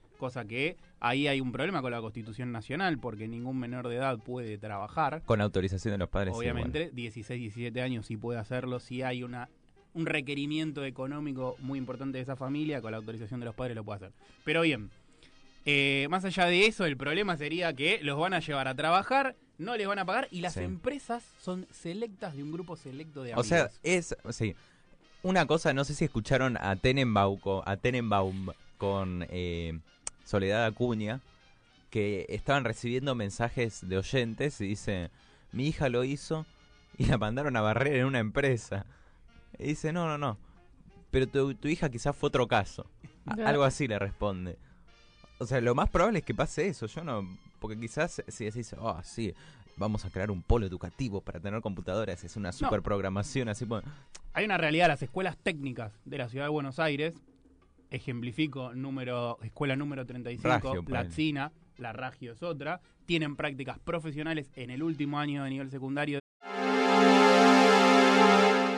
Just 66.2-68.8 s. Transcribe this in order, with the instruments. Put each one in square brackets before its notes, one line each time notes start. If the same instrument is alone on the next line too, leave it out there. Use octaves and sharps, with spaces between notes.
[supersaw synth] G3 C4 G#4 A4 F5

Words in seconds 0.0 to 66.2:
cosa que ahí hay un problema con la Constitución Nacional, porque ningún menor de edad puede trabajar. Con autorización de los padres. sí, Obviamente, bueno. 16, 17 años sí puede hacerlo, si hay una un requerimiento económico muy importante de esa familia, con la autorización de los padres lo puede hacer. Pero bien, eh, más allá de eso, el problema sería que los van a llevar a trabajar, no les van a pagar y las Sí. empresas son selectas de un grupo selecto de O amigos. sea, es, sí. Una cosa, no sé si escucharon a Tenenbaum, a Tenenbaum con eh, Soledad Acuña, que estaban recibiendo mensajes de oyentes y dice, mi hija lo hizo y la mandaron a barrer en una empresa. Y dice, no, no, no, pero tu, tu hija quizás fue otro caso. A- algo así le responde. O sea, lo más probable es que pase eso, yo no, porque quizás si decís, oh, sí, vamos a crear un polo educativo para tener computadoras, es una super programación así, pues, Hay una realidad, las escuelas técnicas de la ciudad de Buenos Aires, ejemplifico número, escuela número 35, Ragio. Platzina, la Ragio es otra, tienen prácticas profesionales en el último año de nivel secundario